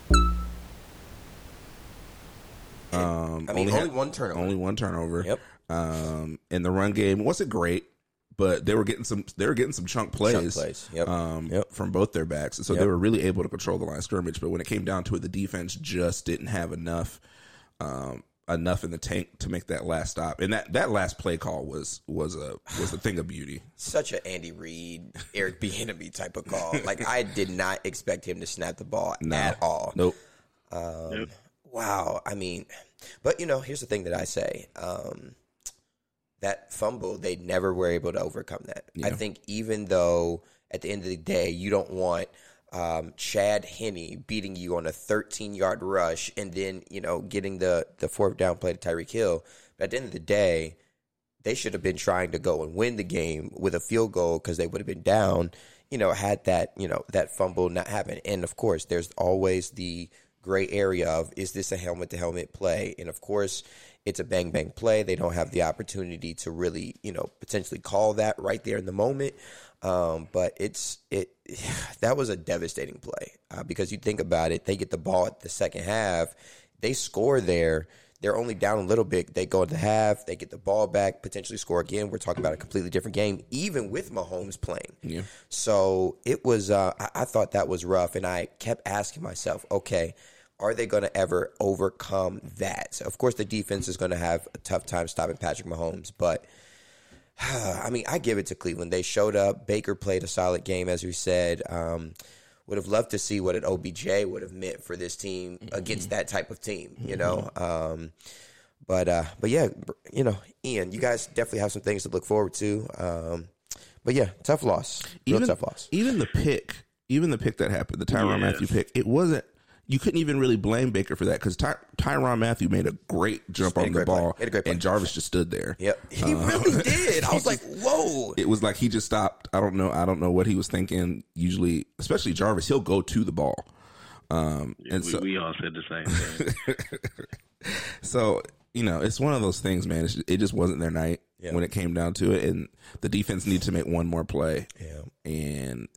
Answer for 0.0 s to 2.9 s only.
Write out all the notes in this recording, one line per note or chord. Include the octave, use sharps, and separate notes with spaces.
A#1 E6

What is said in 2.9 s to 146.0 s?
Um, I mean, only, had- one turnover. Only one turnover. Yep. Um, and the run game wasn't great, but they were getting some. They were getting some chunk plays. plays. Yep. Um, Yep. from both their backs, so they were really able to control the line of scrimmage. But when it came down to it, the defense just didn't have enough. Um, enough in the tank to make that last stop, and that, that last play call was was a was a thing of beauty. Such a Andy Reid, Eric Bieniemy type of call. Like I did not expect him to snap the ball at all. Nope. Yep. Wow. I mean, but you know, here's the thing that I say. Um, that fumble, they never were able to overcome that. I think even though at the end of the day, you don't want um, Chad Henne beating you on a 13 yard rush and then, you know, getting the, the fourth down play to Tyreek Hill. But at the end of the day, they should have been trying to go and win the game with a field goal because they would have been down, you know, had that, you know, that fumble not happen. And of course, there's always the gray area of is this a helmet to helmet play? And of course, it's a bang bang play. They don't have the opportunity to really, you know, potentially call that right there in the moment. Um, but it's it that was a devastating play uh, because you think about it, they get the ball at the second half, they score there. They're only down a little bit. They go into half. They get the ball back, potentially score again. We're talking about a completely different game, even with Mahomes playing. Yeah. So it was. Uh, I, I thought that was rough, and I kept asking myself, okay, are they going to ever overcome that? So of course, the defense is going to have a tough time stopping Patrick Mahomes, but. I mean, I give it to Cleveland. They showed up. Baker played a solid game, as we said. Um, would have loved to see what an OBJ would have meant for this team against that type of team. You know, um, but uh, but yeah, you know, Ian, you guys definitely have some things to look forward to. Um, but yeah, tough loss, real even, tough loss. Even the pick, even the pick that happened, the Tyron Yeah. Matthew pick, it wasn't. You couldn't even really blame Baker for that because Ty, Tyrann Mathieu made a great jump on the ball, Made a great play. and Jarvis just stood there. Yep, he really did. I was like, whoa. It was like he just stopped. I don't know. I don't know what he was thinking. Usually, especially Jarvis, he'll go to the ball. Um, and we, so, we all said the same thing. so you know, it's one of those things, man. It's, it just wasn't their night Yeah. when it came down to it, and the defense needed to make one more play, Yeah. and